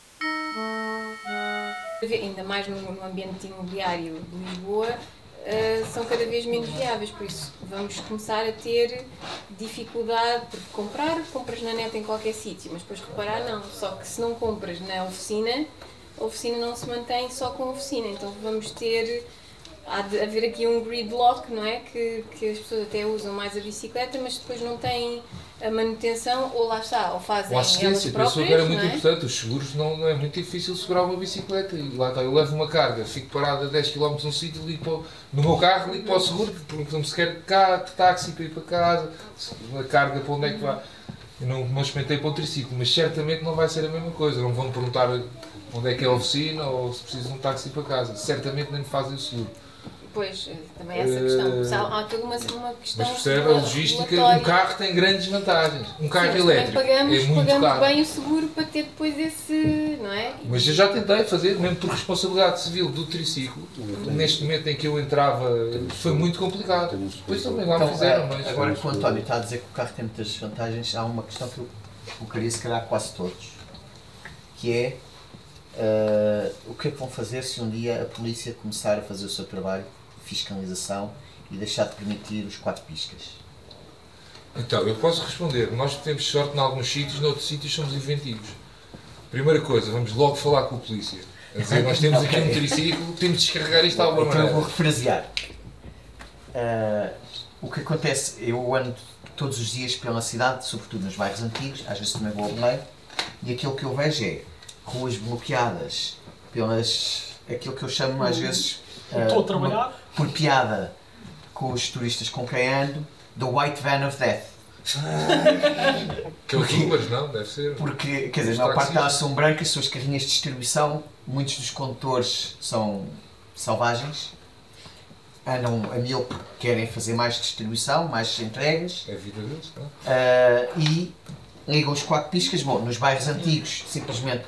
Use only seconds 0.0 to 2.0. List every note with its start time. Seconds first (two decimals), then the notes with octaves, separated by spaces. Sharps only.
0.21 D#4 E6 A#6 C#7
0.54 A3
1.25 G#3 F#5
1.84 E5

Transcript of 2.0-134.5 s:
vez, ainda mais no, no ambiente imobiliário de Lisboa, eh, são cada vez menos viáveis. Por isso, vamos começar a ter dificuldade, porque comprar, compras na net em qualquer sítio, mas depois reparar, não. Só que se não compras na oficina, a oficina não se mantém só com a oficina. Então, vamos ter. Há de haver aqui um gridlock, não é? Que, que as pessoas até usam mais a bicicleta, mas depois não têm a manutenção, ou lá está, ou fazem Com elas assistência, próprias. pensou que era muito não é? importante. Os seguros não, não é muito difícil segurar uma bicicleta. E lá está, eu levo uma carga, fico parado a 10 km num sítio, ligo no meu carro, ligo para o seguro, perguntam-me se quer cá, táxi para ir para casa, a carga para onde é que vai. Eu não, não experimentei para o triciclo, mas certamente não vai ser a mesma coisa. Não vão perguntar onde é que é a oficina ou se precisa de um táxi para casa. Certamente nem me fazem o seguro. Pois, eh, também é essa questão. Eh, Há, há toda uma, uma questão. Mas percebe, a logística, um carro tem grandes vantagens. Um carro Sim, elétrico pagamos, é muito pagamos caro. bem o seguro para ter depois esse. não é? Mas eu já tentei fazer, mesmo por responsabilidade civil do triciclo, neste momento em que eu entrava, foi muito complicado. Depois também lá me Então, fizeram, eh, mas. Agora que o António está a dizer que o carro tem muitas vantagens, há uma questão que eu colocaria se calhar quase todos, que é eh, o que é que vão fazer se um dia a polícia começar a fazer o seu trabalho fiscalização e deixar de permitir os quatro piscas? Então, eu posso responder. Nós temos sorte em alguns sítios, noutros sítios somos inventivos. Primeira coisa, vamos logo falar com a polícia. A dizer, nós temos aqui um triciclo, temos de descarregar isto de alguma Então eu vou maneira. refrasear. Ah, o que acontece, eu ando todos os dias pela cidade, sobretudo nos bairros antigos, às vezes também vou ao Belém, e aquilo que eu vejo é ruas bloqueadas pelas. aquilo que eu chamo às vezes. ah, Estou a trabalhar. Por piada com os turistas com quem ando, The White Van of Death. Que é Ubers, não? Deve ser. Porque, quer dizer, a maior parte delas são brancas, são as carrinhas de distribuição, muitos dos condutores são selvagens, andam a mil porque querem fazer mais distribuição, mais entregas, É a vida deles, não? ah, e ligam os quatro piscas, bom, nos bairros antigos simplesmente